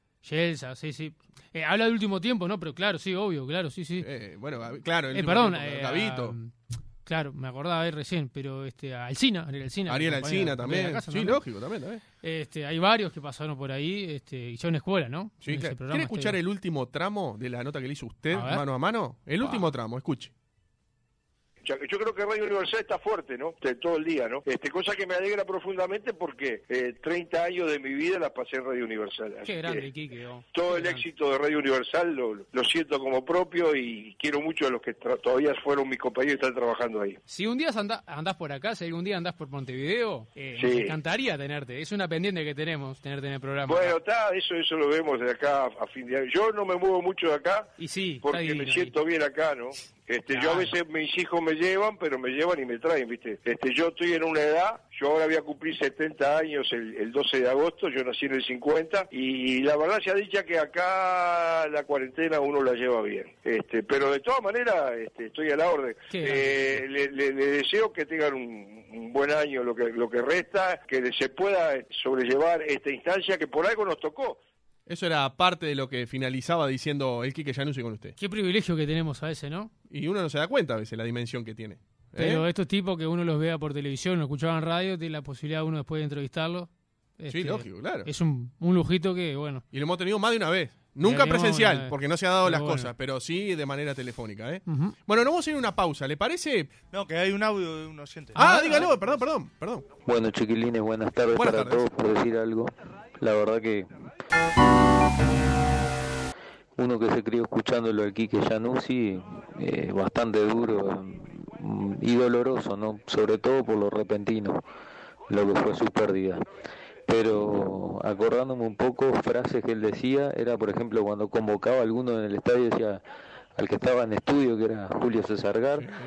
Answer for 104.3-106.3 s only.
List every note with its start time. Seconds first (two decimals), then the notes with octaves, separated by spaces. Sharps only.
104.32 E3 G#5 F6 A6 C7
104.57 C#2 G2 B3 D4 F#4 A5 B5
105.01 F#5
105.19 C2 D#3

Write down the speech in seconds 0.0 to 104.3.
Yelsa, sí, sí. Eh, habla del último tiempo, ¿no? Pero claro, sí, obvio, claro, sí, sí. Eh, bueno, claro. el Eh, perdón, tiempo, eh, Gabito. a- claro, me acordaba ahí recién, pero este, a Alcina, Ariel Alcina. Ariel Alcina también. casa sí, también. lógico, también, también. Este, hay varios que pasaron por ahí, este, y son escuela, ¿no? Sí, En claro. ¿Quiere escuchar este- el último tramo de la nota que le hizo usted, A mano a mano? El último tramo, escuche. Yo creo que Radio Universal está fuerte, ¿no? De todo el día, ¿no? Este, cosa que me alegra profundamente porque eh, 30 años de mi vida la pasé en Radio Universal. Qué grande, Quique. oh. todo Qué el grande. éxito de Radio Universal lo, lo siento como propio y quiero mucho a los que todavía fueron mis compañeros y están trabajando ahí. Si un día anda- andás por acá, si algún día andás por Montevideo, eh, Sí. nos encantaría tenerte. Es una pendiente que tenemos, tenerte en el programa. Bueno, está, eso eso lo vemos de acá a, a fin de año. Yo no me muevo mucho de acá y sí, porque divino me ahí. siento bien acá, ¿no? Este, yo a veces mis hijos me llevan, pero me llevan y me traen, ¿viste? Este, yo estoy en una edad, yo ahora voy a cumplir 70 años el, el 12 de agosto, yo nací en el 50 y la verdad se ha dicho que acá la cuarentena uno la lleva bien. Este, pero de todas maneras este, estoy a la orden. Eh, le, le- le deseo que tengan un, un buen año lo que lo que resta, que se pueda sobrellevar esta instancia que por algo nos tocó. Eso era parte de lo que finalizaba diciendo el Quique Januzzi con usted. Qué privilegio que tenemos a veces, ¿no? Y uno no se da cuenta a veces la dimensión que tiene. ¿eh? Pero estos tipos que uno los vea por televisión, lo escuchaba en radio, tiene la posibilidad uno después de entrevistarlos. Sí, Este, lógico, claro. Es un, un lujito que, bueno, Y lo hemos tenido más de una vez. Nunca presencial, porque no se ha dado Pero las bueno. cosas, pero sí de manera telefónica. ¿eh? Bueno, nos vamos a ir a una pausa, ¿le parece? No, que hay un audio de un oyente. Ah, dígalo, perdón, perdón, perdón. Bueno, chiquilines, buenas tardes Buenas para tardes. todos por decir algo. La verdad que